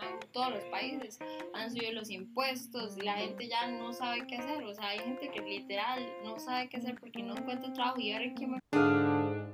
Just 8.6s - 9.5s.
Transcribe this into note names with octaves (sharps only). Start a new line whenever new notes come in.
G#2 D3 D4 G#4 F5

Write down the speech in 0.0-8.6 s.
en todos los países, han subido los impuestos, la gente ya no sabe qué hacer, o sea, hay gente que literal no sabe qué hacer porque no encuentra trabajo, y ahora quién va a